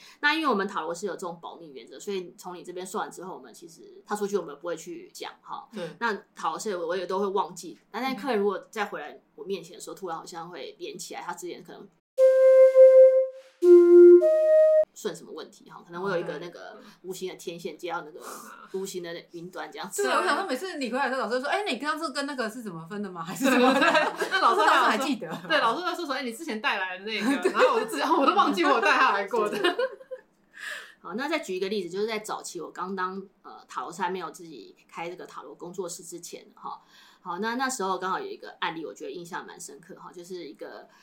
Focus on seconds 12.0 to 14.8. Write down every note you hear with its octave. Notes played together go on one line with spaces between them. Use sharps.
C5
F4
D#5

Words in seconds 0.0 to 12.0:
那因为我们塔罗是有这种保密原则，所以从你这边算完之后，我们其实他出去我们不会去讲哈。对。那塔罗是我也都会忘记，那那客人如果再回来我面前的时候，突然好像会连起来，他之前可能。